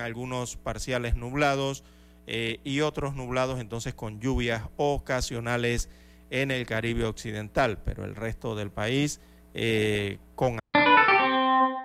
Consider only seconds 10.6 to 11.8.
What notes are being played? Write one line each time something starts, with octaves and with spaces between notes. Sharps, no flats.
D4
B4
A4
G4
C4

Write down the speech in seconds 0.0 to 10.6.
algunos parciales nublados eh, y otros nublados entonces con lluvias ocasionales en el Caribe Occidental, pero el resto del país eh, con